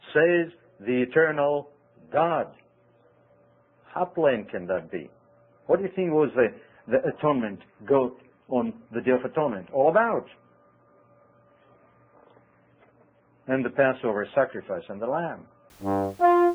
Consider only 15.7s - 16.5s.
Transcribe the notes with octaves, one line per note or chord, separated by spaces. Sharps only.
G2
F4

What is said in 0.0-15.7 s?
says the eternal God. How plain can that be? What do you think was the, the atonement go on the Day of Atonement all about? And the Passover sacrifice and the lamb,